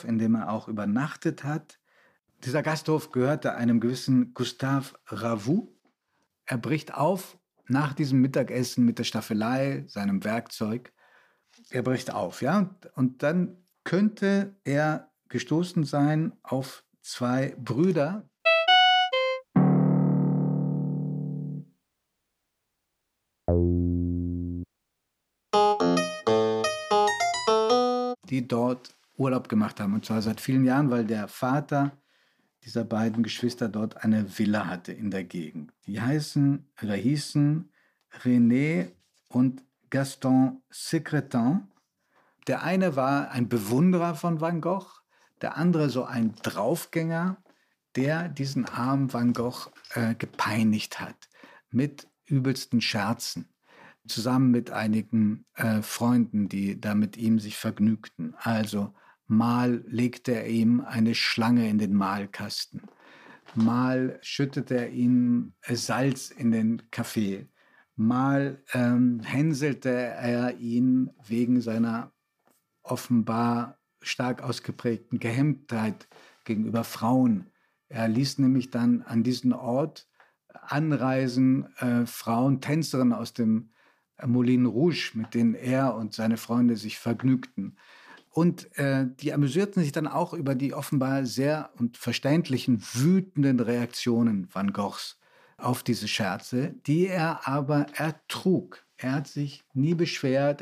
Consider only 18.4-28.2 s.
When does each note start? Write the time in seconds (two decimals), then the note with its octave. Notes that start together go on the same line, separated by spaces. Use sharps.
18.46 E5
18.68 F#5
19.13 C5
19.56 D3 F#3 C4
23.48 F2
25.54 G#3
25.80 F2
25.97 D#5
26.27 A2
26.64 D#5
26.91 G#3
27.07 A#5
27.20 F5
27.34 B5
27.48 A3
27.70 B3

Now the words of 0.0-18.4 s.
in dem er auch übernachtet hat. Dieser Gasthof gehörte einem gewissen Gustave Ravoux. Er bricht auf nach diesem Mittagessen mit der Staffelei, seinem Werkzeug. Er bricht auf, ja. Und dann könnte er gestoßen sein auf zwei Brüder,